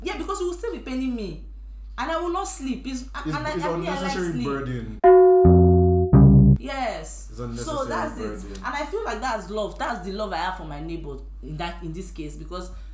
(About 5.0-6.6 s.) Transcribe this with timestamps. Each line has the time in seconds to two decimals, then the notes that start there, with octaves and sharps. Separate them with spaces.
5.04 F#4 F5
5.45 F2
6.13 C2 C#3 G3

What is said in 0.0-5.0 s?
Yeah, because you will still be paying me. And I will not sleep. It's, and It's- I, it's I, me, I like unnecessary burden.